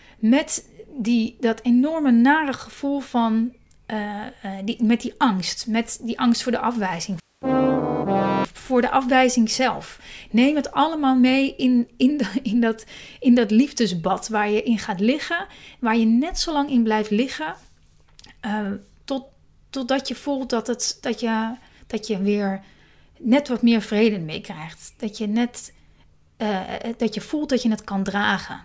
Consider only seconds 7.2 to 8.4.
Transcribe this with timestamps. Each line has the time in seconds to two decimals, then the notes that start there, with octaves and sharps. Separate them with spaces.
7.43 D#2 D3 C4
7.74 B3
8.06 F2 C3 D#3 G3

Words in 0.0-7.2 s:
Met die, dat enorme nare gevoel van. Uh, die, met die angst. Met die angst voor de afwijzing.